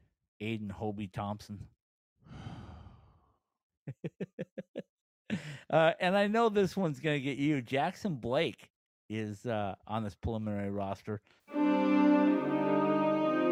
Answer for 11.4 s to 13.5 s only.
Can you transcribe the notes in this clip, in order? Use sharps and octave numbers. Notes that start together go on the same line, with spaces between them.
G3 C4 D4
D3 G3 D4 D#4
F3 C4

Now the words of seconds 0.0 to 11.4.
Aiden Hobie Thompson. uh, and I know this one's going to get you. Jackson Blake is uh, on this preliminary roster.